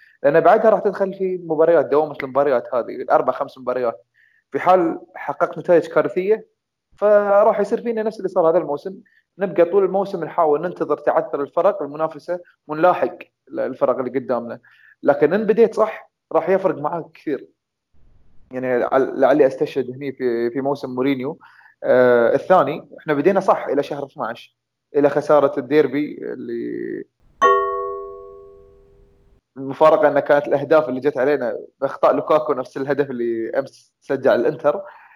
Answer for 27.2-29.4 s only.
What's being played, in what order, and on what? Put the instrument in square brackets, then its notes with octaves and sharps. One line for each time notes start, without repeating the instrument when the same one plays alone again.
[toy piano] G4 B4 E5 C#6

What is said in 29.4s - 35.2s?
المفارقة إنها كانت الأهداف اللي جت علينا بإخطاء لوكاكو نفس الهدف اللي أمس سجل الإنتر.